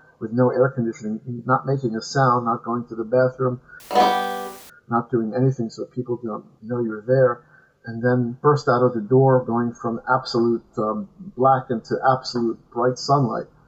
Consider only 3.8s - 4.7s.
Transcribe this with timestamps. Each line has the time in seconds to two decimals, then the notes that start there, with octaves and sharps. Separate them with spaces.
3.91 G3
3.95 B3
4.00 G4